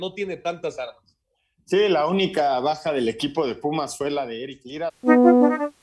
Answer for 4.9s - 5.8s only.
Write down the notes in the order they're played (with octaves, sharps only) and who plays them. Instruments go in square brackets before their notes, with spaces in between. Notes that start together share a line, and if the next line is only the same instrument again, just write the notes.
[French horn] B3 [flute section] D#4
[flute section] F4
D4
D#4
D4